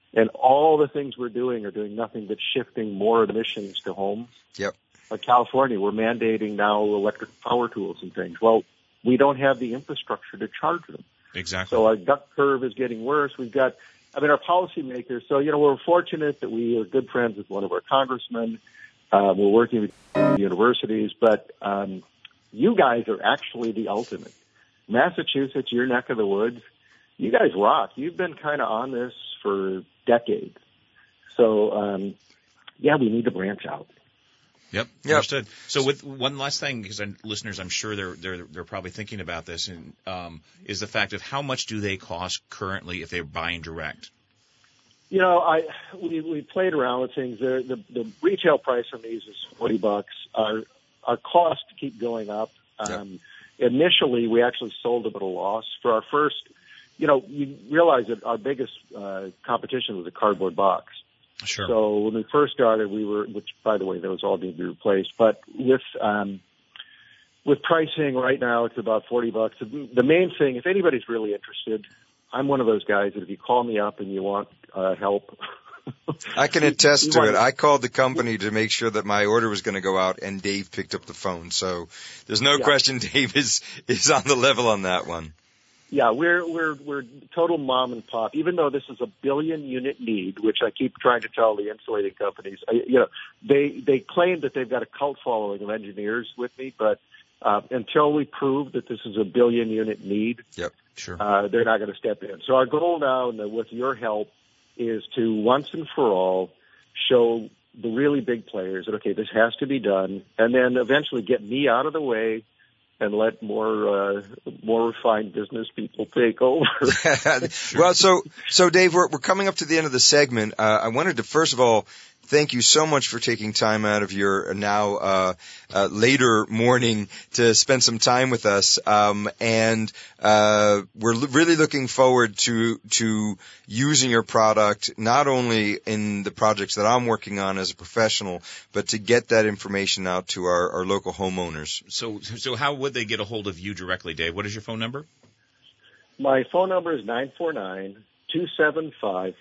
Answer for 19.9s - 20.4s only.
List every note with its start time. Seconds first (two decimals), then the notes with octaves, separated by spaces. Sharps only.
20.15 D3 G3 C4 D#5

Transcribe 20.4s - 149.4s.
universities, but, um, you guys are actually the ultimate. Massachusetts, your neck of the woods, you guys rock. You've been kind of on this for decades. So, um, yeah, we need to branch out. Yep, Yep. understood. So with one last thing, because listeners, I'm sure they're they're they're probably thinking about this, and um, is the fact of how much do they cost currently if they're buying direct? You know, I we we played around with things. The the, the retail price on these is forty bucks. Our our costs keep going up. Um, Initially, we actually sold them at a loss for our first. You know, you realize that our biggest uh, competition was a cardboard box. Sure. So when we first started, we were, which by the way, those all need to be replaced. But with um, with pricing right now, it's about 40 bucks. The the main thing, if anybody's really interested, I'm one of those guys that if you call me up and you want uh, help, I can attest You to it. I called the company to make sure that my order was going to go out, and Dave picked up the phone. So there's no Yeah. question Dave is is on the level on that one. Yeah, we're we're we're total mom and pop. Even though this is a billion unit need, which I keep trying to tell the insulating companies, I, you know, they they claim that they've got a cult following of engineers with me, but uh, until we prove that this is a billion unit need, Yep, sure. uh, they're not going to step in. So our goal now, and with your help, is to once and for all show the really big players that okay, this has to be done, and then eventually get me out of the way and let more uh, more refined business people take over. well, so so Dave, we're we're coming up to the end of the segment. Uh, I wanted to first of all thank you so much for taking time out of your now uh, uh, later morning to spend some time with us. Um, and uh, we're l- really looking forward to to using your product not only in the projects that I'm working on as a professional, but to get that information out to our, our local homeowners. So, so how would they get a hold of you directly, Dave? What is your phone number? My phone number is nine four nine two seven five